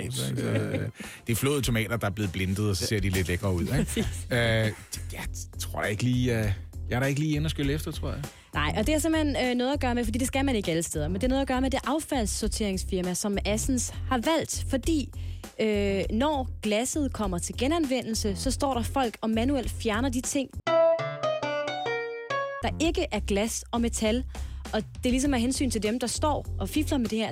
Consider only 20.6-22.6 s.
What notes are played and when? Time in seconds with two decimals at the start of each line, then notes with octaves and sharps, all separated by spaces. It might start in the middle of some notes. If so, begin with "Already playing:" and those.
20.67 E4
20.99 D3
21.23 D#5
21.43 D4
21.68 F#5
21.86 A#4
22.30 C#5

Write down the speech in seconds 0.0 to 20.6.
Ikke? Så, øh, det er flåede tomater, der er blevet blindet, og så ser de lidt lækre ud. Ikke? øh, jeg tror da ikke lige... Øh, jeg er da ikke lige inde og skylle efter, tror jeg. Nej, og det har simpelthen øh, noget at gøre med, fordi det skal man ikke alle steder, men det er noget at gøre med det affaldssorteringsfirma, som Assens har valgt, fordi øh, når glasset kommer til genanvendelse, så står der folk og manuelt fjerner de ting,